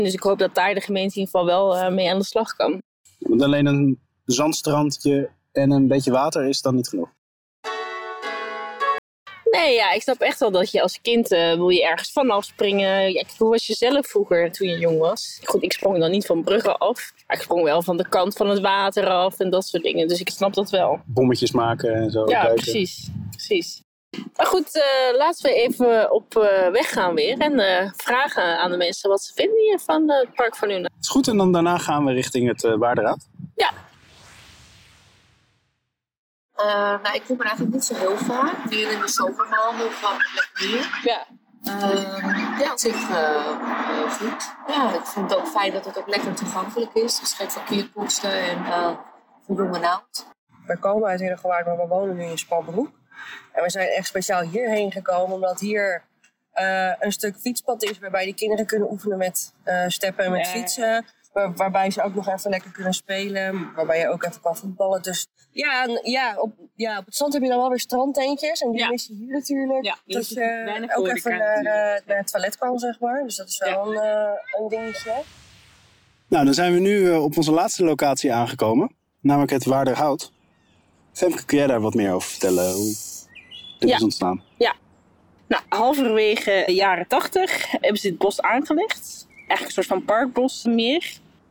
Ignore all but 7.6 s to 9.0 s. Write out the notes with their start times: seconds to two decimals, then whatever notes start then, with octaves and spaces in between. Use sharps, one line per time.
7.64 F#4 A4 E5 A5
8.22 A3 C#4 G#4 B4
8.80 F#4 A4 C#5 E5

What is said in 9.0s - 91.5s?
Nee, ja, ik snap echt wel dat je als kind eh, wil je ergens vanaf springen. Ja, hoe was je zelf vroeger toen je jong was? Goed, ik sprong dan niet van bruggen af. Maar ik sprong wel van de kant van het water af en dat soort dingen. Dus ik snap dat wel. Bommetjes maken en zo. Ja, duiken. precies. precies. Maar goed, eh, laten we even op eh, weg gaan weer. En vragen aan de mensen wat ze vinden hier van het Park van Luna. Is goed, en dan daarna gaan we richting het Waarderraad. Ja, Eh, nou, ik kom er eigenlijk niet zo heel vaak. Meer in de zomermaanden van lekker weer. ja. Ehm, ja, op zich eh, eh, goed. Ja, ik vind het ook fijn dat het ook lekker toegankelijk is. Dus geen verkeerskosten en uh, voldoende naald. We komen uit Herengewaard, maar we wonen nu in Spanbroek. En we zijn echt speciaal hierheen gekomen omdat hier eh, een stuk fietspad is waarbij die kinderen kunnen oefenen met eh, steppen en met Ja. fietsen. Waar- waarbij ze ook nog even lekker kunnen spelen. Waarbij je ook even kan voetballen. Dus ja, en ja, op, ja, op het strand heb je dan wel weer strandtentjes. En die Ja. mis je hier natuurlijk. Ja, hier dat je ook even naar, natuurlijk. eh, naar het toilet kan, zeg maar. Dus dat is wel een, eh, een dingetje. Nou, dan zijn we nu eh, op onze laatste locatie aangekomen. Namelijk het Waarderhout. Femke, kun jij daar wat meer over vertellen? Hoe dit Ja. is ontstaan? Nou, halverwege de jaren tachtig hebben ze dit bos aangelegd. Eigenlijk een soort van parkbos meer.